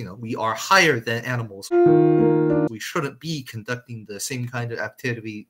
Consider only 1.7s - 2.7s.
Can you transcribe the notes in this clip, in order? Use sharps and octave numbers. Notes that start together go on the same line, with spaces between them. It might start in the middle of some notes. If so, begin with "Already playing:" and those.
Already playing: F4
D#3
A#3
D4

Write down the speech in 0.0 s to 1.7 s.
you know we are higher than animals.